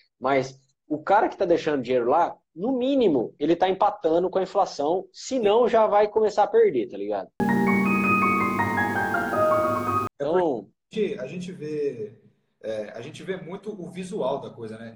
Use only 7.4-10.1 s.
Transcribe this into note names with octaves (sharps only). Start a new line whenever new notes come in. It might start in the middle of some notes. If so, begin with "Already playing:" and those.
Already playing: C#3 G3 A#3 G#5 G#6
A#5 A#6
C#6 C#7
D#6 D#7
D#6 D#7
C#6 C#7
C6 C7
A#5 A#6
G#5 G#6
G5 G6
F5 F6
D#5 D#6
C#6
D#6
C#6
D#6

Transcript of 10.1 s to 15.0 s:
É então. É a gente vê. É, a gente vê muito o visual da coisa, né?